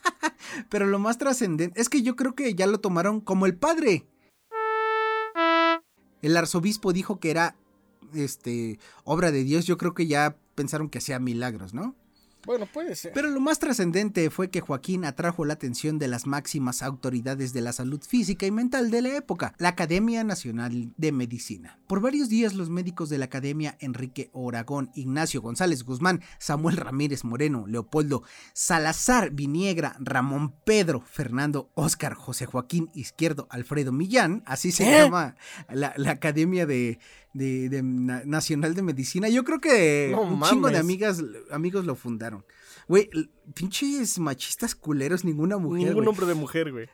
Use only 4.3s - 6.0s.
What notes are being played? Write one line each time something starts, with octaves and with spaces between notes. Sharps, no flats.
A4
E4